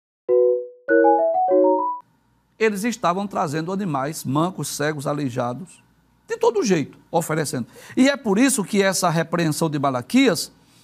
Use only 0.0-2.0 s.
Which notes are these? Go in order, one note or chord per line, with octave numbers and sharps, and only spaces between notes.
F#4 B4
E4 A#4 C#5 F#6
G#5
E5
F#5
D#4 F#4 C#5
A#5
B5